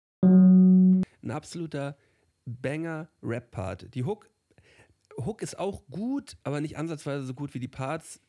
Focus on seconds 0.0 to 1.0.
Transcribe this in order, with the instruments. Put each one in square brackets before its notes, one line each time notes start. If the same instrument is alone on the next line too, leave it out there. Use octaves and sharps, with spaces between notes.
[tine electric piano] F#3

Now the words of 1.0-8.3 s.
ein absoluter Banger-Rap-Part. Die Hook, Hook ist auch gut, aber nicht ansatzweise so gut wie die Parts.